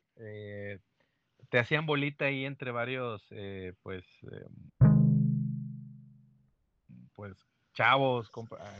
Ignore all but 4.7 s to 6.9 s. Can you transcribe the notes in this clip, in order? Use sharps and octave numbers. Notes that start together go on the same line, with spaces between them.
C3 D#3 G#3